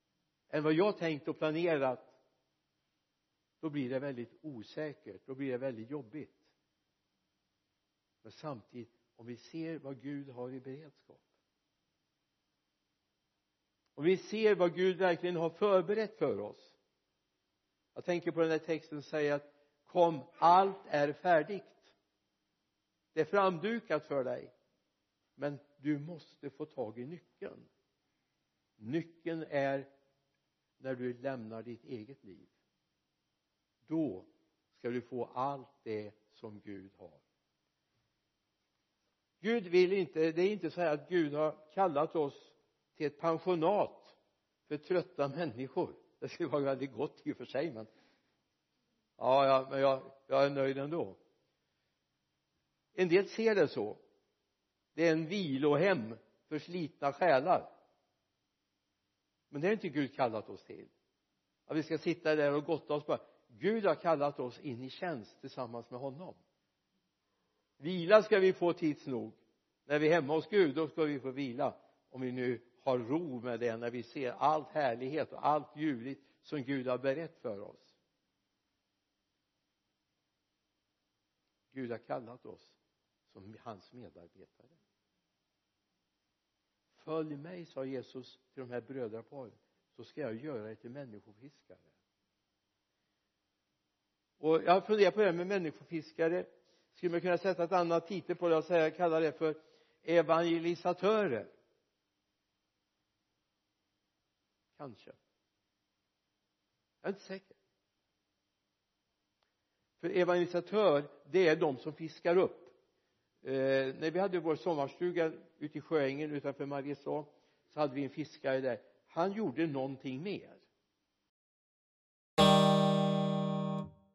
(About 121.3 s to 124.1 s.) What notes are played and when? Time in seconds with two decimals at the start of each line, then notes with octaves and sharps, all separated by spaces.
122.38 D#3 G3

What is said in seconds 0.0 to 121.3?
än vad jag tänkt och planerat då blir det väldigt osäkert då blir det väldigt jobbigt. Men samtidigt om vi ser vad Gud har i beredskap om vi ser vad Gud verkligen har förberett för oss jag tänker på den där texten som säger att kom allt är färdigt. Det är framdukat för dig men du måste få tag i nyckeln. Nyckeln är när du lämnar ditt eget liv då ska du få allt det som Gud har. Gud vill inte, det är inte så här att Gud har kallat oss till ett pensionat för trötta människor. Det skulle vara väldigt gott i och för sig men ja, ja men jag, jag är nöjd ändå. En del ser det så. Det är en vilohem för slitna själar. Men det är inte Gud kallat oss till. Att vi ska sitta där och gotta oss bara Gud har kallat oss in i tjänst tillsammans med honom. Vila ska vi få tids nog. När vi är hemma hos Gud då ska vi få vila. Om vi nu har ro med det när vi ser allt härlighet och allt ljuvligt som Gud har berett för oss. Gud har kallat oss som hans medarbetare. Följ mig sa Jesus till de här brödraparen så ska jag göra er till människofiskare och jag har funderat på det här med människofiskare. Skulle man kunna sätta ett annat titel på det och säga kalla det för evangelisatörer? Kanske. Jag är inte säker. För evangelisatör det är de som fiskar upp. Eh, när vi hade vår sommarstuga ute i Sjöängen utanför Mariestad så hade vi en fiskare där. Han gjorde någonting mer.